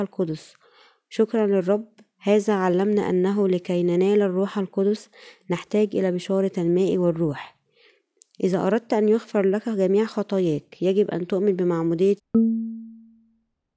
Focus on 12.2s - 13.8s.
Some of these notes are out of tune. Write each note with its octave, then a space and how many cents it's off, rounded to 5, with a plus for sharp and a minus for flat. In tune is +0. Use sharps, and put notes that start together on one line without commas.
A3 +45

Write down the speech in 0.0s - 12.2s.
القدس. شكرا للرب. هذا علمنا أنه لكي ننال الروح القدس نحتاج إلى بشارة الماء والروح. إذا أردت أن يغفر لك جميع خطاياك يجب أن تؤمن بمعمودية